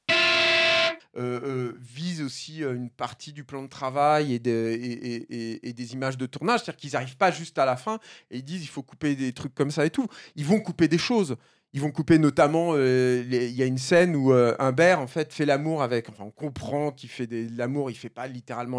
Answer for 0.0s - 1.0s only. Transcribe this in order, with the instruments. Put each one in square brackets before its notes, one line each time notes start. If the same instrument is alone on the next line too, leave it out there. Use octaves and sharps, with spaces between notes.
[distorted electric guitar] E4 F4